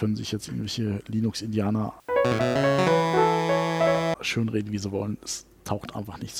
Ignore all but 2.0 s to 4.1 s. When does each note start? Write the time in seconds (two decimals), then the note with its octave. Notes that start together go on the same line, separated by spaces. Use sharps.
2.08 B4
2.16 C#5
2.25 B2
2.31 A2
2.39 B2 E5
2.55 C#3 E5
2.63 C#5
2.78 F#3
2.87 E3 B4
3.13 F#4
3.17 A4
3.49 C#5
3.80 E5
3.87 C#5
3.95 E5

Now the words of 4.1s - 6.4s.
schönreden, wie sie wollen. Es taucht einfach nichts